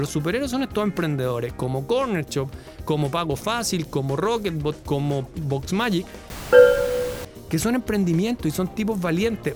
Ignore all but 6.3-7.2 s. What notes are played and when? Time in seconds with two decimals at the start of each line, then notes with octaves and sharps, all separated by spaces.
6.53 B4 C#5